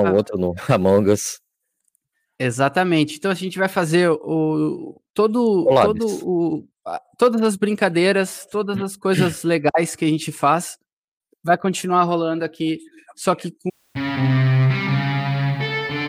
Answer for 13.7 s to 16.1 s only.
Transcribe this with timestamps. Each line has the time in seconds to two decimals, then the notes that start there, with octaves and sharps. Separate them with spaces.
13.96 C#3
14.17 C3
14.70 G3
14.87 C#3
15.61 A4
15.90 D3